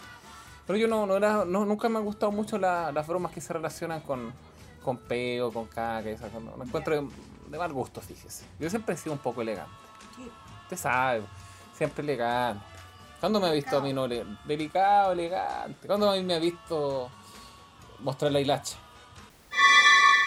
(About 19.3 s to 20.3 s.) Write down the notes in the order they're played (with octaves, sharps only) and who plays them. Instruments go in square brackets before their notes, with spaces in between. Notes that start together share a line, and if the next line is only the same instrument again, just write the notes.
[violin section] C#6 D6 A6 B6